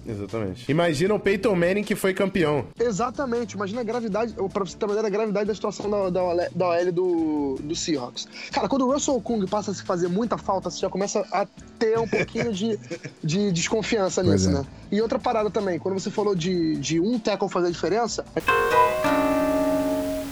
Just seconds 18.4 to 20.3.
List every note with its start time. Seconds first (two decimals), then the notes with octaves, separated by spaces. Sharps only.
18.48 A#2 F#4 G#4 A#4 C5
18.70 B2 G#3 B4 D#5
19.04 F2 A2 F#3 C#4 D4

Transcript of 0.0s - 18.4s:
Exatamente. Imagina o Peyton Manning que foi campeão. Exatamente, imagina a gravidade, pra você ter uma ideia da gravidade da situação da, da, OL da OL do, do Seahawks. Cara, quando o Russell Kung passa a se fazer muita falta, você já começa a ter um pouquinho de, de desconfiança Pois nisso, é. né? E outra parada também, quando você falou de, de um tackle fazer a diferença, a